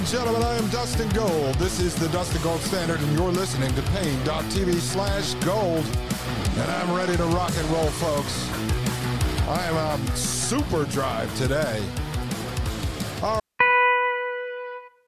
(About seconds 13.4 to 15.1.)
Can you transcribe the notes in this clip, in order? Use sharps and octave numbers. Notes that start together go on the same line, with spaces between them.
B4